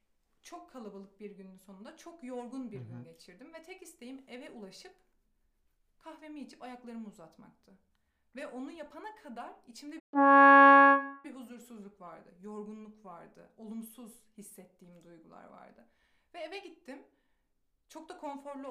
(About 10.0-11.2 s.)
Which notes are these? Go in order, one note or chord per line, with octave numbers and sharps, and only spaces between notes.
C#4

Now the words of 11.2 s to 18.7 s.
bir huzursuzluk vardı, yorgunluk vardı, olumsuz hissettiğim duygular vardı. Ve eve gittim. Çok da konforlu